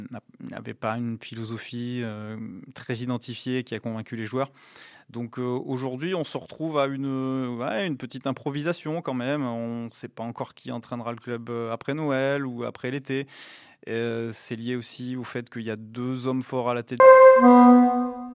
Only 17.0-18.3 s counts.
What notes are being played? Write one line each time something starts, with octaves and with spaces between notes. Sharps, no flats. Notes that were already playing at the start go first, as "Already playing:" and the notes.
Already playing: C5
B3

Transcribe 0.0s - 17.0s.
n'avait pas une philosophie très identifiée qui a convaincu les joueurs. Donc aujourd'hui, on se retrouve à une, petite improvisation quand même. On ne sait pas encore qui entraînera le club après Noël ou après l'été. Euh, c'est lié aussi au fait qu'il y a deux hommes forts à la tête